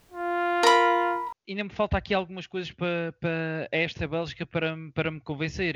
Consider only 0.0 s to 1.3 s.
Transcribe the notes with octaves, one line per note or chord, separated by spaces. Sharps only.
F4
A#4 B5